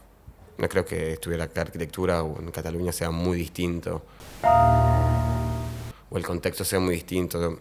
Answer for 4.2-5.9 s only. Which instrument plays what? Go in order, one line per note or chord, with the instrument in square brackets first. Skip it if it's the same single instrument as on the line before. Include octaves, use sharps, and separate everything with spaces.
[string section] A#1 D#2 A#2 [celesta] E5 A#5 D#6 [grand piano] F5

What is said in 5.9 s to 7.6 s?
O el contexto sea muy distinto.